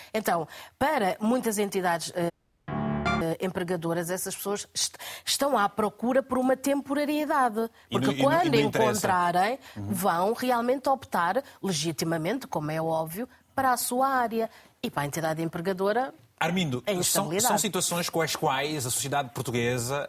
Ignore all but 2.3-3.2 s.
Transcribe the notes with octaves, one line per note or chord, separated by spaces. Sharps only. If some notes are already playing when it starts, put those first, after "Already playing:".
D1 D2
D1 F5 D6